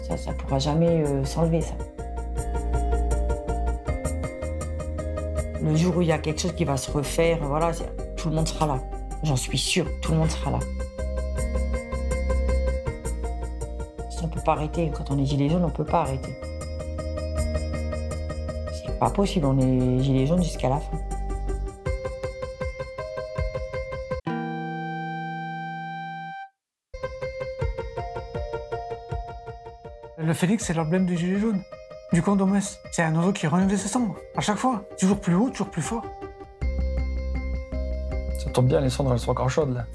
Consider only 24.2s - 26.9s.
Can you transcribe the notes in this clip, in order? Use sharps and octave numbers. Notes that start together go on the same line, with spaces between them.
E3 A#3 G5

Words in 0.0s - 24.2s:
Ça, ça pourra jamais euh, s'enlever, ça. Le jour où il y a quelque chose qui va se refaire, voilà, tout le monde sera là. J'en suis sûre, tout le monde sera là. On peut pas arrêter. Quand on est gilet jaune, on peut pas arrêter. C'est pas possible, on est gilet jaune jusqu'à la fin.